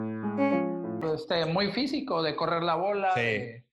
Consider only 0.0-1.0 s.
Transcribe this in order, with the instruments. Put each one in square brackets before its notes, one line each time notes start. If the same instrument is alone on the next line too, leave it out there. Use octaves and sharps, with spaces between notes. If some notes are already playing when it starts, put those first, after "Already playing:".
Already playing: [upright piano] A2
G#3
[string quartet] C#4
[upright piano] F3
A2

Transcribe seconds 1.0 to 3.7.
este, muy físico, de correr la bola. Sí.